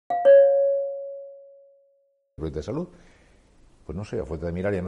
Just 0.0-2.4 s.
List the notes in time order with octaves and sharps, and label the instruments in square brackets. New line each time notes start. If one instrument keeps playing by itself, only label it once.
[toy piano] F5
C#5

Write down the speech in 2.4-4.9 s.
proyecta esa luz. Pues no sé, a fuente de mirar ya no